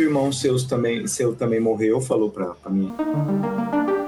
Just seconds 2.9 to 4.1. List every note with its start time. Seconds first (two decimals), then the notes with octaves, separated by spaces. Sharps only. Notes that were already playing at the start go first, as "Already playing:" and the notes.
Already playing: A#3
2.99 D#4
3.14 D3
3.28 G3
3.43 A#3
3.58 A#3
3.73 D4
3.88 G4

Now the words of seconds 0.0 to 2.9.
irmão seu também, seu também morreu, falou para minha